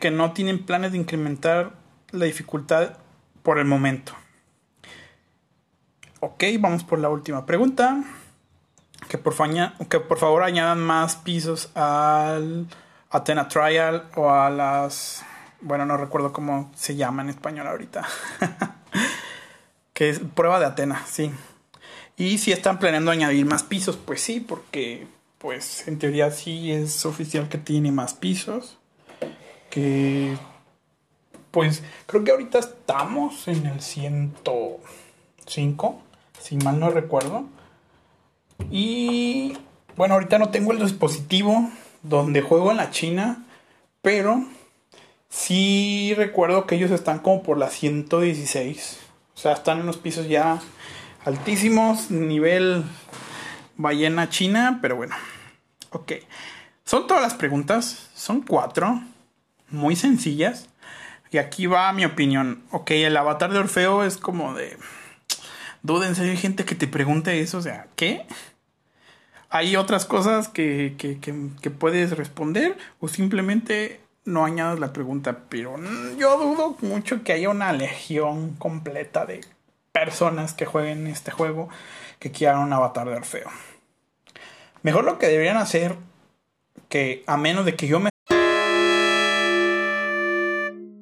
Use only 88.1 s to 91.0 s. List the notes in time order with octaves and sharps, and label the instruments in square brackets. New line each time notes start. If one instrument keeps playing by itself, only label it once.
[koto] G#3 [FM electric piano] F4 [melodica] D5 [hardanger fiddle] E5 G#5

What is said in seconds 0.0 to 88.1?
que no tienen planes de incrementar la dificultad por el momento. Ok, vamos por la última pregunta. Que por, que por favor añadan más pisos al Athena Trial o a las... Bueno, no recuerdo cómo se llama en español ahorita. que es prueba de Atena, sí. Y si están planeando añadir más pisos, pues sí, porque pues en teoría sí es oficial que tiene más pisos. Que pues creo que ahorita estamos en el 105 si mal no recuerdo. Y bueno, ahorita no tengo el dispositivo donde juego en la China, pero sí recuerdo que ellos están como por la 116. O sea, están en unos pisos ya altísimos, nivel ballena china, pero bueno. Ok. Son todas las preguntas, son cuatro, muy sencillas. Y aquí va mi opinión. Ok, el avatar de Orfeo es como de Dúdense, hay gente que te pregunte eso, o sea, ¿qué? hay otras cosas que, que, que, puedes responder o simplemente no añadas la pregunta. Pero yo dudo mucho que haya una legión completa de personas que jueguen este juego que quieran un avatar de Orfeo. Mejor lo que deberían hacer, que a menos de que yo me